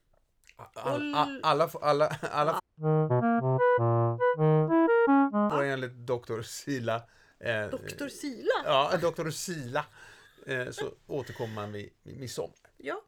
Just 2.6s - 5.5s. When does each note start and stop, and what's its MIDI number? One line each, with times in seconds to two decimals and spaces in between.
2.80 3.03 51
3.10 3.17 47
3.22 3.38 58
3.41 3.58 48
3.59 3.75 71
3.78 4.13 46
4.21 4.31 71
4.37 4.64 51
4.70 4.86 64
4.88 5.06 70
5.08 5.24 61
5.33 5.47 56